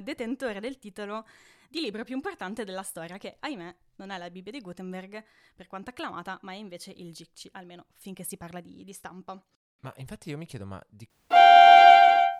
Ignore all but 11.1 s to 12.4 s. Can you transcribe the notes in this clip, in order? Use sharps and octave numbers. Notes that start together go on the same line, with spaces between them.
F5 G5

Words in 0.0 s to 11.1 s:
detentore del titolo di libro più importante della storia, che ahimè non è la Bibbia di Gutenberg, per quanto acclamata, ma è invece il Gicci, almeno finché si parla di, di stampa. Ma infatti io mi chiedo, ma di